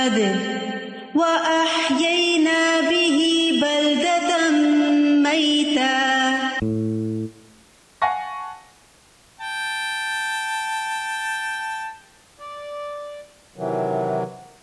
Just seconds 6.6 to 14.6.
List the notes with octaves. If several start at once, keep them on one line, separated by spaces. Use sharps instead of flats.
A2
F5 F#5 G#5 A5 C#6 A#6
G5 A5
D5
C3 D#3 E3 F#3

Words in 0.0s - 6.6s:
وأحيينا به بلدة ميتا.